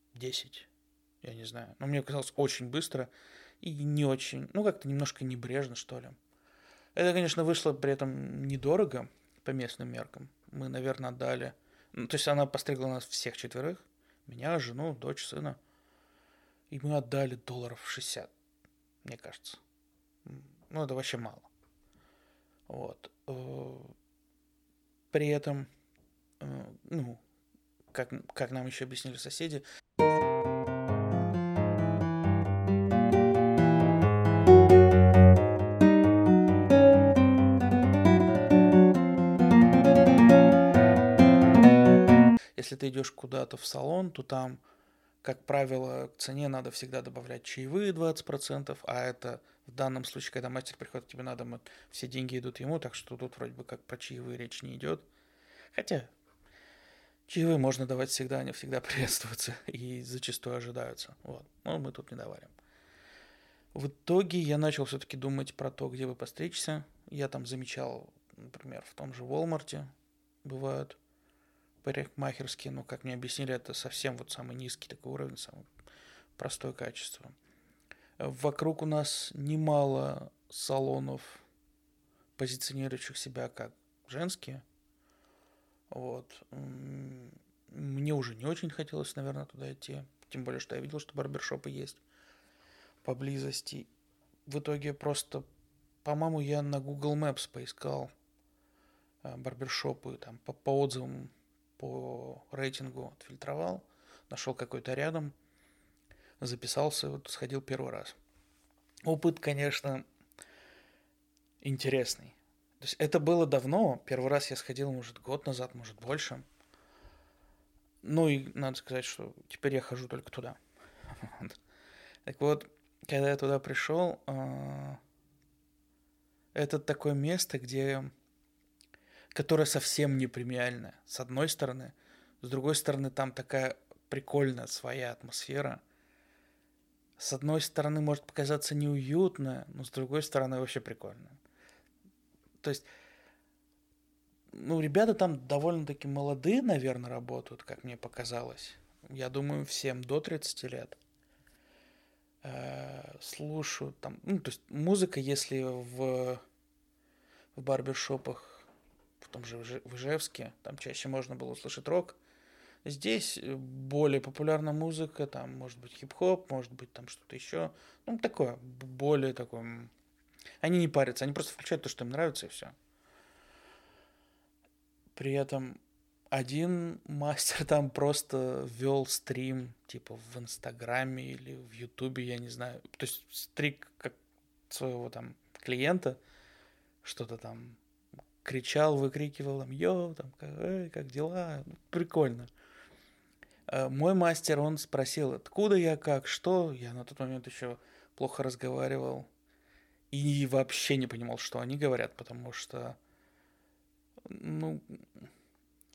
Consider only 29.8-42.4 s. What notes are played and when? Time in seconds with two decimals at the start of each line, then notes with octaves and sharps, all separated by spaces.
29.99 D#3 A#4
30.21 C3
30.44 C3
30.67 C3
30.88 G#2
31.12 F3
31.34 F3
31.56 G#2
31.78 E3
32.01 E3
32.24 G2
32.45 G2
32.67 G3
32.91 A#2
33.12 A#2 G4
33.34 A#2
33.58 E3
33.80 G#2
34.02 G#2
34.25 E3
34.47 F#2 F#4
34.69 F#2 F#4
34.91 F#2
35.14 F#2
35.36 G#2
35.59 G#2
35.81 G3 D#4
36.04 G#2
36.26 F#3
36.48 G2
36.70 D#3 C#4
36.93 G2
37.15 G2 C4
37.38 G2
37.60 G2 B3
37.71 B3
37.82 G2 C4
37.93 D4
38.05 F#3 E4
38.20 E4
38.27 A2
38.35 D4
38.50 F#3 D4
38.72 F#3
38.94 F3 C4
39.18 F3
39.39 F3 B3
39.51 A#3
39.61 A#2
39.73 C4
39.84 F3 C#4
39.95 C#4
40.06 A#2 C4
40.18 A#3
40.29 F3 C#4
40.52 F3
40.74 A2 B3
40.96 A2
41.18 F3 C4
41.41 A2
41.54 A#3
41.63 B2 B3
41.85 F#3
42.08 B2 A#3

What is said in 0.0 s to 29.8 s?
10. Я не знаю. Но мне казалось очень быстро и не очень, ну, как-то немножко небрежно, что ли. Это, конечно, вышло при этом недорого по местным меркам. Мы, наверное, отдали... Ну, то есть она постригла нас всех четверых. Меня, жену, дочь, сына. И мы отдали долларов 60, мне кажется. Ну, это вообще мало. Вот. При этом, э, ну, как, как нам еще объяснили соседи,